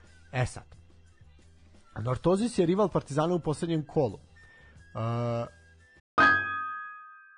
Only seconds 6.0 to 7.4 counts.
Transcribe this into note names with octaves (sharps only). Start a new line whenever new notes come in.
D#6 G6 G#6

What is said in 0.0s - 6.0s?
E sad, Anortozis je rival Partizana u poslednjem kolu. Uh,